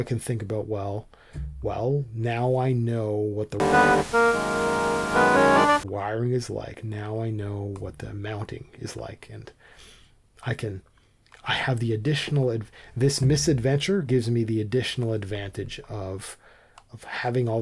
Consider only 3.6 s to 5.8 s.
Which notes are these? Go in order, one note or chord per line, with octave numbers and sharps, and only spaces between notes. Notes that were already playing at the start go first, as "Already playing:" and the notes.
Already playing: D#2 D3 G3
B3 B4
A#3 A#4
F#2 D#3 G#3
B3 B4
C#4 C#5
D4 D5
D5